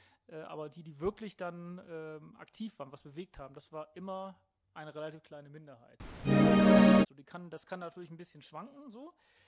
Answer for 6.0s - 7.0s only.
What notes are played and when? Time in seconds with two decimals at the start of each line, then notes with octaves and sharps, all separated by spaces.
6.23 C#3 G3 A#3 D#4 D#5
6.60 C#5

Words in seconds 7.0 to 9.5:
So, die kann, das kann natürlich ein bisschen schwanken so.